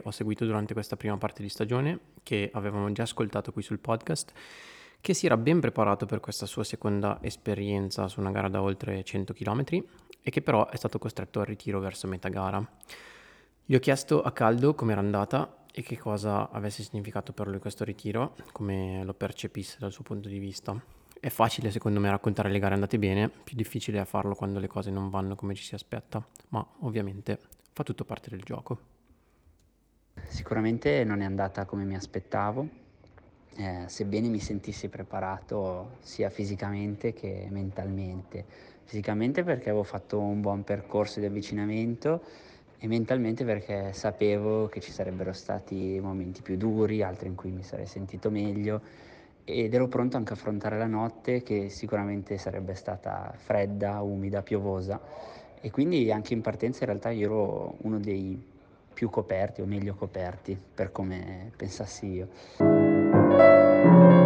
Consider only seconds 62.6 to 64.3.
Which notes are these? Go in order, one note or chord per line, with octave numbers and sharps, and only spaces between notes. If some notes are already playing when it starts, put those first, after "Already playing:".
Already playing: G#1 G2 E3 G#3 E5
G1 G2 G3 A#3 F4 C5
C#5
E5
F1 F2 C#3 F3 C4
C#5
C5
C#5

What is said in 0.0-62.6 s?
ho seguito durante questa prima parte di stagione, che avevamo già ascoltato qui sul podcast che si era ben preparato per questa sua seconda esperienza su una gara da oltre 100 km e che però è stato costretto al ritiro verso metà gara. Gli ho chiesto a caldo come era andata e che cosa avesse significato per lui questo ritiro, come lo percepisse dal suo punto di vista. È facile secondo me raccontare le gare andate bene, più difficile è farlo quando le cose non vanno come ci si aspetta, ma ovviamente fa tutto parte del gioco. Sicuramente non è andata come mi aspettavo, eh, sebbene mi sentissi preparato sia fisicamente che mentalmente. Fisicamente perché avevo fatto un buon percorso di avvicinamento e mentalmente perché sapevo che ci sarebbero stati momenti più duri, altri in cui mi sarei sentito meglio ed ero pronto anche a affrontare la notte che sicuramente sarebbe stata fredda, umida, piovosa e quindi anche in partenza in realtà io ero uno dei più coperti o meglio coperti per come pensassi io.